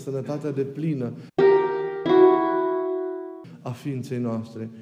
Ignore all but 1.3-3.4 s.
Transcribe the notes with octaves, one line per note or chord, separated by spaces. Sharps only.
G4 A#4
E4 F#4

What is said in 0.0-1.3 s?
sănătatea de plină